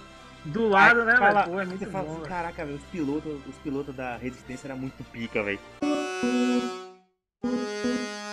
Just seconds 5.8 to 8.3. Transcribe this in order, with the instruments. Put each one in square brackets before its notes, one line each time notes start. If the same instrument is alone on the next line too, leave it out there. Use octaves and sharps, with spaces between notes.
[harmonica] F#3 F#4 [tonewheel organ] D4
[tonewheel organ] B3
[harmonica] G#3 G#4 [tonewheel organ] B3
[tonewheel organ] B3